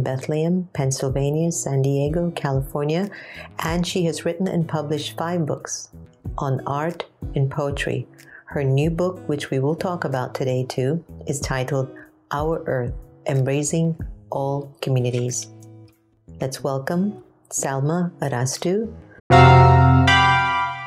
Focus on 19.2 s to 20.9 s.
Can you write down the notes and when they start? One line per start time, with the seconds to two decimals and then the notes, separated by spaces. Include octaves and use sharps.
19.30 F2 C3 F#4 F5 A#5 E6
20.07 F5 G5 B5 D6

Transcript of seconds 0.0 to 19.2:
Bethlehem, Pennsylvania, San Diego, California, and she has written and published five books on art and poetry. Her new book, which we will talk about today too, is titled Our Earth Embracing All Communities. Let's welcome Salma Arastu